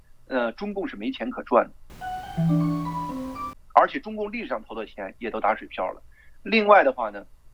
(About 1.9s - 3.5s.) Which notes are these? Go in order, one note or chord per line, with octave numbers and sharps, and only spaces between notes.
F#5
G5
E3
D4
C#6
B5
C4
D6